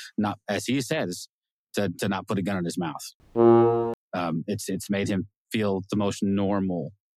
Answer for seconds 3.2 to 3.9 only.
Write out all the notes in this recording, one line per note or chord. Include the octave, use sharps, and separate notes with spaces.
A#2